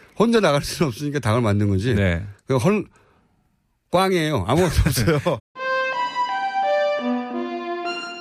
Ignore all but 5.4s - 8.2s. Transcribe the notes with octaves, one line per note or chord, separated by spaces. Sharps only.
C5
B5
G5
D5
B3
F4
F6